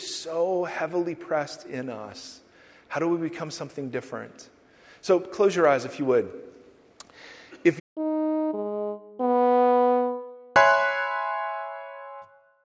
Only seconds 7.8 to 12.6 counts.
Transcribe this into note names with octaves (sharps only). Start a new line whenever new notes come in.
D#4
G#3
B3
C#5 E5 G#5 B5 C6 F#6